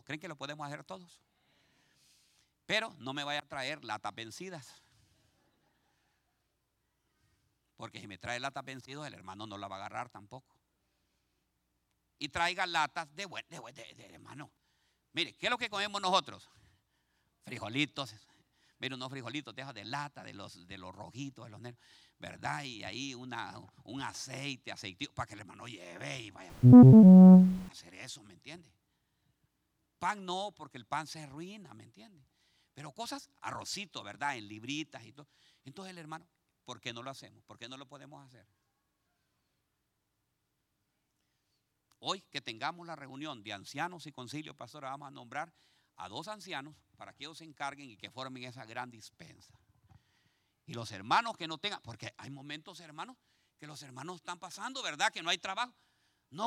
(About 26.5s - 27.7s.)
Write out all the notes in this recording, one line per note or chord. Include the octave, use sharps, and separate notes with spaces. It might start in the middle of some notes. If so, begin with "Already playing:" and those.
B2
B3
C3
A3
F#3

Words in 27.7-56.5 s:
a hacer eso, ¿me entiende? Pan no, porque el pan se arruina, ¿me entiende? Pero cosas, arrocito, ¿verdad? En libritas y todo. Entonces el hermano, ¿por qué no lo hacemos? ¿Por qué no lo podemos hacer? Hoy que tengamos la reunión de ancianos y concilio, pastor, vamos a nombrar a dos ancianos para que ellos se encarguen y que formen esa gran dispensa. Y los hermanos que no tengan, porque hay momentos, hermanos, que los hermanos están pasando, ¿verdad? Que no hay trabajo. No